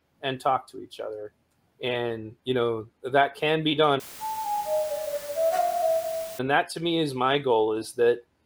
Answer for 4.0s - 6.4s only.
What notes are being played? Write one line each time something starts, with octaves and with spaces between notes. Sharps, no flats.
A5
G#5
D#5
D5
D5
E5
F#5
F5
E5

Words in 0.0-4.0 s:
and talk to each other. and you know that can be done.